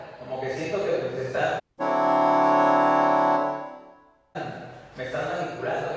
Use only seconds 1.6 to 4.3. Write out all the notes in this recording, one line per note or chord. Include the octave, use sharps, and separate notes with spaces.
D3 F#3 C4 D4 E4 C#5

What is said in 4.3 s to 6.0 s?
me están manipulando.